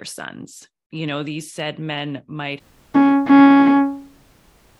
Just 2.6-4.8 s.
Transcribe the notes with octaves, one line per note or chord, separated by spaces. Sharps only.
C#4
C#4